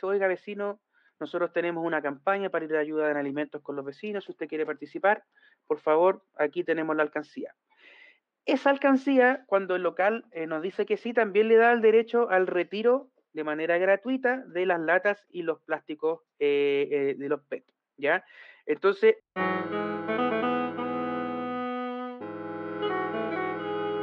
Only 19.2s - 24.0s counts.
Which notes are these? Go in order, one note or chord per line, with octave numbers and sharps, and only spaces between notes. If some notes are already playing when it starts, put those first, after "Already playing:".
G#2 E3 F#3
G#3
A3
B3
A3
B3
B3
G#2 E3
G#4
F#4
A3
E4
F#4
G#4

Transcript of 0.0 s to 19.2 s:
dice, oiga, vecino, nosotros tenemos una campaña para ir a ayuda en alimentos con los vecinos. Si usted quiere participar, por favor, aquí tenemos la alcancía. Esa alcancía, cuando el local eh, nos dice que sí, también le da el derecho al retiro de manera gratuita de las latas y los plásticos eh, eh, de los PET. ¿Ya? Entonces,